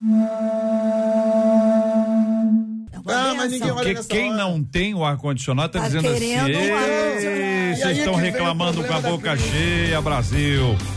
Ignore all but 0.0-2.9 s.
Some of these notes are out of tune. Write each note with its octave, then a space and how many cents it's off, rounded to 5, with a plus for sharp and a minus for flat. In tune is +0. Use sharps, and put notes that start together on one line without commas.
A3 +5